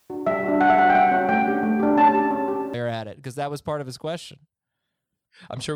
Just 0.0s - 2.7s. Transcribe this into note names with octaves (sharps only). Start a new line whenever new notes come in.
D4 F#4
G3 E5
F#4
D4
G3 F#5
E5
C#4 F#4 F#5
G5
G3 F#5
C#4 F#4
A3 G5
D4 G4
A3
D4 G4
C#4 A5
G4
C#4
G4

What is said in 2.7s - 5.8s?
you're at it, because that was part of his question. I'm sure